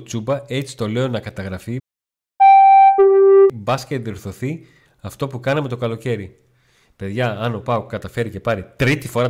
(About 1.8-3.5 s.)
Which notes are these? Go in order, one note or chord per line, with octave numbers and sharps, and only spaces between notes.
G5
G4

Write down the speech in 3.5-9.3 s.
μπας και διορθωθεί αυτό που κάναμε το καλοκαίρι. Παιδιά, αν ο Πάουκ καταφέρει και πάρει τρίτη φορά